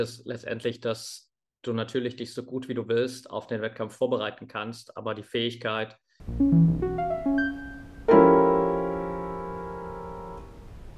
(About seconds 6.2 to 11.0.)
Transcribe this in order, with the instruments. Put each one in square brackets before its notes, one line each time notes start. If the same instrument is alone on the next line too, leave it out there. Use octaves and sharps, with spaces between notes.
[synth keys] A#1
C#4
E3
B1
F#4
F5
E5
C#4
G6
[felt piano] F3 C#4 E4 G4 A4 A#4